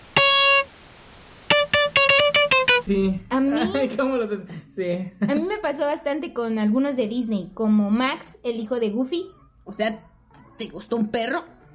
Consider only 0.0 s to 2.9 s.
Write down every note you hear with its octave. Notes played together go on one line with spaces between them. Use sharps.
C#5
D5
D5
C#5
C#5
D5
D5
C5
B4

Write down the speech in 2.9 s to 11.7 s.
Sí. A mí- Ay, ¿cómo los? Sí. A mí me pasó bastante con algunos de Disney, como Max, el hijo de Goofy. O sea, ¿te gustó un perro?